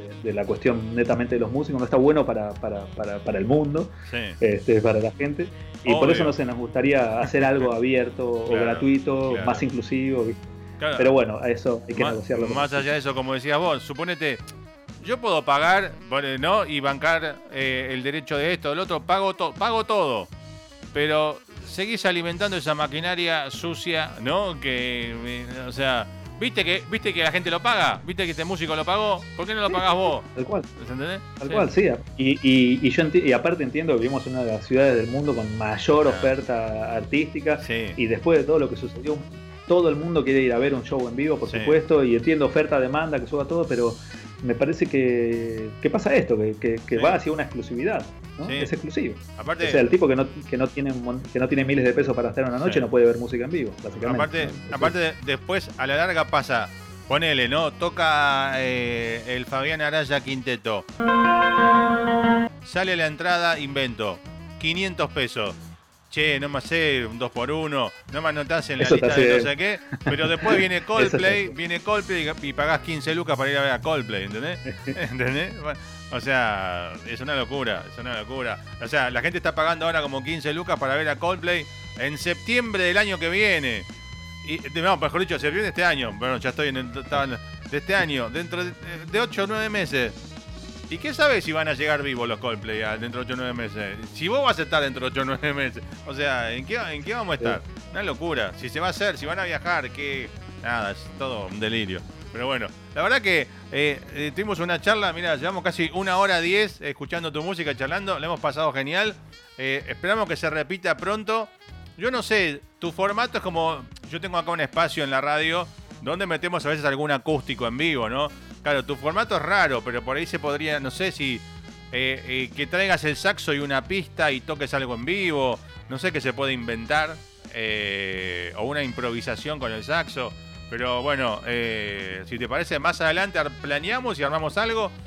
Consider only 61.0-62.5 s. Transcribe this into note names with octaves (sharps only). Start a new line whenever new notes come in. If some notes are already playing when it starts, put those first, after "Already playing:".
Already playing: A#3
C5
F4
C5
A#3
A#3
A#3
A#3
A#3